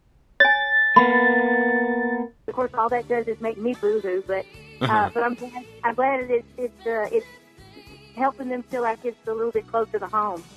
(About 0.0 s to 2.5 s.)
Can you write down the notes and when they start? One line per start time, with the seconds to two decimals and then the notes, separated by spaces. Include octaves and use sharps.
0.40 C#5 G#5 A6
0.96 A#3 B3 B5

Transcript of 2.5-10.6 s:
Of course, all that does is make me boo-hoo, but uh, but I'm glad, I'm glad it, it's it's uh, it's helping them feel like it's a little bit closer to home.